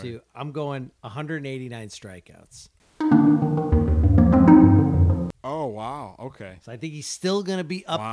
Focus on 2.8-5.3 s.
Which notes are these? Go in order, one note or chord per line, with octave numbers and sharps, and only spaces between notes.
D#4
D#3 A#3 D4
D#3
D#3
D#3
D#2
D#2
G2
F3 A#3
F3 G#3 C4
F3 C4 D#4
G2
D3
F2
F3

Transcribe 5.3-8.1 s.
Oh wow. Okay. So I think he's still going to be up Wow.